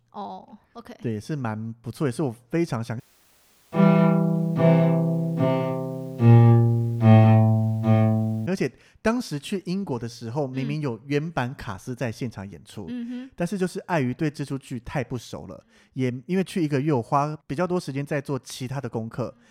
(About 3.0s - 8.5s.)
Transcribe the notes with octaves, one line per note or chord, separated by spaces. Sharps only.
E3 G3
C3 E3
C3
A#2
A2
A2